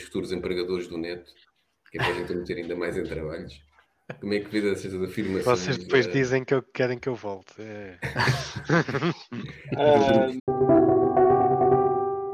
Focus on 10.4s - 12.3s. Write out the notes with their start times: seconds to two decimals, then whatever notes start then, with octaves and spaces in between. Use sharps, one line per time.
10.48 G4
10.61 G4
10.69 E4
10.75 F#4
10.89 F#4
11.03 G4
11.17 F#4
11.30 G4
11.40 F#4
11.51 G4
11.61 F#4
11.71 G4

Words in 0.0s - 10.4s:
futuros empregadores do neto, que é para a gente meter ainda mais em trabalhos. Como é que vê essas afirmações? Vocês depois de... dizem que eu, querem que eu volte. É. uh...